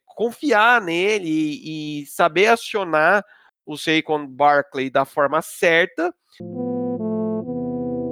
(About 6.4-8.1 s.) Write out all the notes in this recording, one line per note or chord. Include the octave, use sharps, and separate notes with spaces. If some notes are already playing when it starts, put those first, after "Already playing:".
Already playing: A2 F3
B3
A3
E2 C3 E3 B3